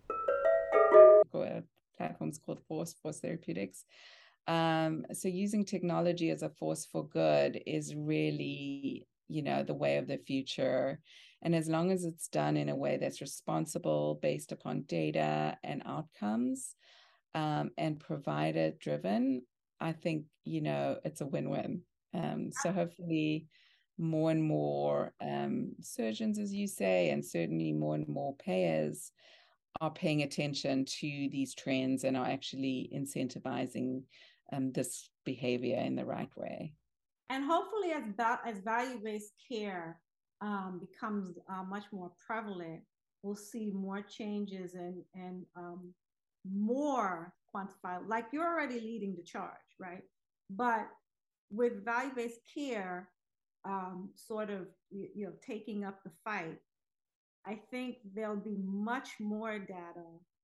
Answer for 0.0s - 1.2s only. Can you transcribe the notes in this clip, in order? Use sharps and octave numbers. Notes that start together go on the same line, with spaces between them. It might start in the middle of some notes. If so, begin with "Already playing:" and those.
A#4
B4 C#5
E5
G#4 A4 B4 D5 E5 G5
F4 F#4 G#4 D#5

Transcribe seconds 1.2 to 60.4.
call it platforms called force force therapeutics um, so using technology as a force for good is really you know the way of the future and as long as it's done in a way that's responsible based upon data and outcomes um, and provider driven I think, you know, it's a win win. Um, so hopefully, more and more um, surgeons, as you say, and certainly more and more payers are paying attention to these trends and are actually incentivizing um, this behavior in the right way. And hopefully, as, as value based care um, becomes uh, much more prevalent, we'll see more changes and, and um, more quantifiable. Like you're already leading the charge, right? But with value-based care, um, sort of you know taking up the fight, I think there'll be much more data